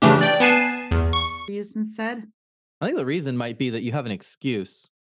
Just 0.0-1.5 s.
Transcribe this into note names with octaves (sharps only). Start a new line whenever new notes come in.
C#3 E3 A3 C#4 D4 G4
D5 G5
B3 B4 G#5 A5 C7
E2
C#6